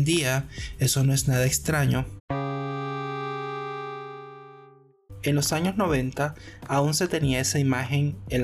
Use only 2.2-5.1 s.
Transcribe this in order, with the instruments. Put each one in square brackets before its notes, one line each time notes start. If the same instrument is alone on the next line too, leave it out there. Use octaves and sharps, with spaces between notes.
[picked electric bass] C#3 [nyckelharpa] G4 G#4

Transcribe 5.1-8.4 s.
en los años 90 aún se tenía esa imagen en